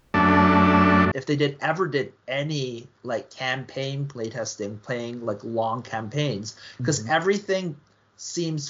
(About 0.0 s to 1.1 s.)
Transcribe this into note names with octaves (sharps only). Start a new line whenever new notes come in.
F#2 A3 D4